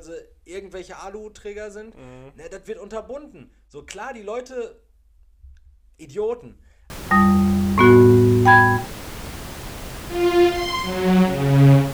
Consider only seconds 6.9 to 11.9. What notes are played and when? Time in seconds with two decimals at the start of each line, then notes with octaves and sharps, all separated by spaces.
7.11 F2 G3 D#6
7.78 A2 B3 F#4
8.46 G5 B5 G#6
10.08 F4
10.45 C6
10.81 F#3
11.25 C#3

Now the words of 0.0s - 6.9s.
sie irgendwelche Alu-Träger sind. Mhm. Ne, das wird unterbunden. So, klar, die Leute, Idioten.